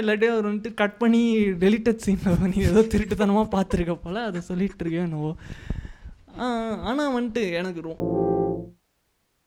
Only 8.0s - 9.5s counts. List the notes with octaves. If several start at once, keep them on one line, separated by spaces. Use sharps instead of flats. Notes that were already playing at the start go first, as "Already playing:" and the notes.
Already playing: A1 A2 F3
G4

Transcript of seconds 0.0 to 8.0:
இல்லாட்டி அவர் வந்துட்டு கட் பண்ணி டெலிட்டட் சீனில் நீ ஏதோ திருட்டுத்தனமாக பார்த்துருக்க போல அதை சொல்லிட்டு இருக்கேன் என்னவோ. ஆனால் வந்துட்டு எனக்கு